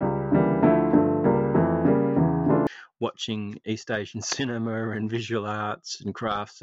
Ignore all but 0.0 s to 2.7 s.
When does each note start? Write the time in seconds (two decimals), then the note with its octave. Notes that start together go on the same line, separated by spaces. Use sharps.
0.01 C#2 C#3 G3
0.31 D2 C#3 E3 G3 A#3
0.62 D2 D3 F3 A3 E4
0.93 G2 D3 F3 A3
1.24 C#2 C#3 G3 A#3
1.54 F2 E3 A3
1.85 C#3 G3 A#3
2.16 E2 C#3 E3
2.46 C#3 E3 A3 D4 F4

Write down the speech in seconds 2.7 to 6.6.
watching East Asian cinema and visual arts and crafts.